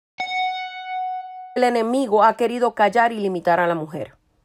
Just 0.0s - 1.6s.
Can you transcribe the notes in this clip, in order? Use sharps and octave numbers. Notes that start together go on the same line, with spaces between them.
F#5